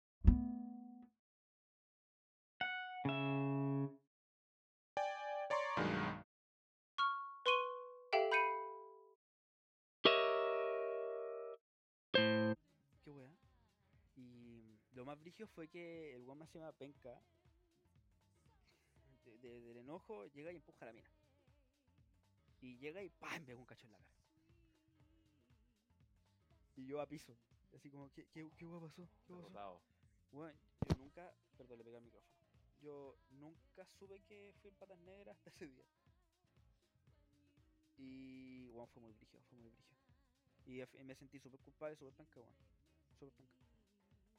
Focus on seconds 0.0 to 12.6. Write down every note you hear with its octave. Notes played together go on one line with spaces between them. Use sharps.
A3 B3
F#5
C#3 E5
D5 G5 G#5
C#5 D5 A#5 C6 C#6
B1 G2 D#3 F#3 G#3
C#6 F6
B4 C6 C#6 D#7 G7
G4 A4 E5 F5 G5
B5 G6 C7 C#7 D#7
G4 A#4 C#5 D#5 E5
A2 C5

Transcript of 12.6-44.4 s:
Qué wea. Y lo más brígido fue que el weón más encima penca. de- de- del enojo, llega y empuja a la mina. Y llega y ¡pam! me un cacho en la cara. Y yo a piso. Así como, ¿qué, qué, qué wea pasó? ¿Qué pasó? Bueno, yo nunca. Perdón, le pegué al micrófono. Yo nunca supe que fui en patas negras hasta ese día. Y. Bueno, fue muy brígido, fue muy brígido. Y af- me sentí súper culpable, súper penca, weón. Súper penca.